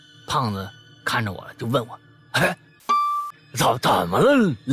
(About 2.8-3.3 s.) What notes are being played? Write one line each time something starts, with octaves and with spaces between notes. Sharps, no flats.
D6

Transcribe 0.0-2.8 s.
胖子看着我了，就问我：“哎，